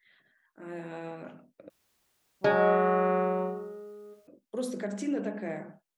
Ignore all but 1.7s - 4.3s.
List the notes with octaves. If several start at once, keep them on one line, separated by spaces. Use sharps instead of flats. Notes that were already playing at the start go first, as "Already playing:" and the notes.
F#3 G#3